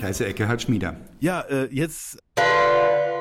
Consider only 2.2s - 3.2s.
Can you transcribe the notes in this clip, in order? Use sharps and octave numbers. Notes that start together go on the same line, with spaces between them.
D3 F4 B4